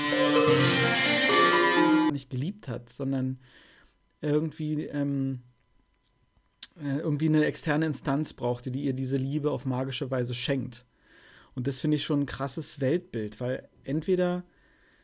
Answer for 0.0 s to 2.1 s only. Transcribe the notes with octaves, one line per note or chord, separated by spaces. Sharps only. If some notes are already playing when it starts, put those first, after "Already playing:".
Already playing: D3
C5
A#4
C3
F3
C4
A#3
C4
D4
C4
F3 G#4
F4
D#4